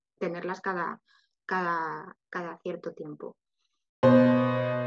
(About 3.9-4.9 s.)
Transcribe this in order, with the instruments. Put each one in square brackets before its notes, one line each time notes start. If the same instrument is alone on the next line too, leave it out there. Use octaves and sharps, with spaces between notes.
[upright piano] B2 C5